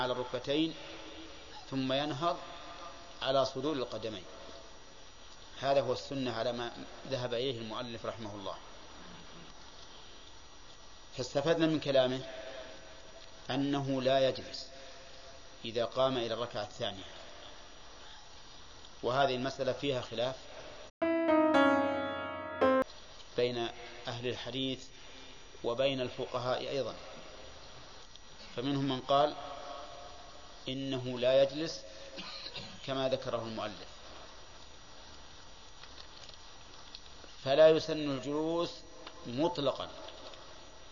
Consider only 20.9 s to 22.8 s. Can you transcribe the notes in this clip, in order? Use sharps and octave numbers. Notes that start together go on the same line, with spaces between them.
E4
D#4
C#4
C4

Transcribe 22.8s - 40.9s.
بين أهل الحديث وبين الفقهاء أيضا. فمنهم من قال إنه لا يجلس كما ذكره المؤلف. فلا يسن الجلوس مطلقا.